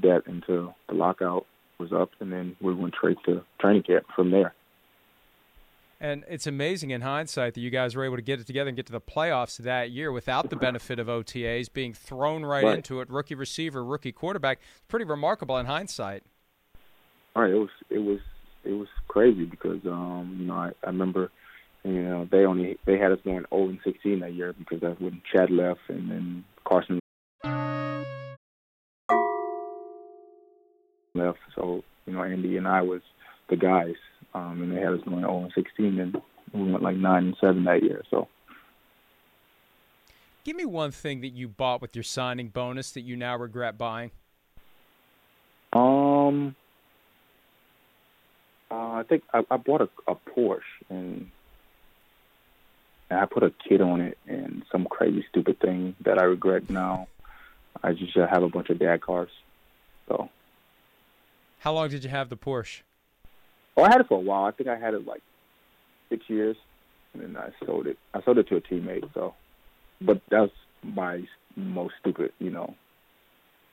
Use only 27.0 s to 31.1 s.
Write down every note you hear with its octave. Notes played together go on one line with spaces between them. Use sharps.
C3 D4 C#5 D#5 E6 F#6
F4 F#4 G#4 F5 D6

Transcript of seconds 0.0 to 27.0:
that until the lockout was up, and then we went straight to training camp from there. And it's amazing in hindsight that you guys were able to get it together and get to the playoffs that year without the benefit of OTAs, being thrown right, right. into it. Rookie receiver, rookie quarterback. It's pretty remarkable in hindsight. Right, it was it was it was crazy because um, you know I, I remember you know they only they had us going 0 and 16 that year because that's when Chad left and then Carson